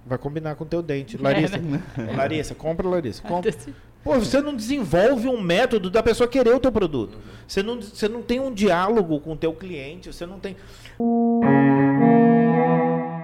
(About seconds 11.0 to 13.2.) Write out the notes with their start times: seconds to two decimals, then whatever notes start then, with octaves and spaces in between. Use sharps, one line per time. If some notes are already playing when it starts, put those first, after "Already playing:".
Already playing: A#3
11.42 C#3
11.98 E3 A#3
12.54 B3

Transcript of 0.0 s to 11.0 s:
Vai combinar com o teu dente. Larissa, Larissa, compra, Larissa. Compra. Pô, você não desenvolve um método da pessoa querer o teu produto. Você, não, você não tem um diálogo com o teu cliente, você não tem...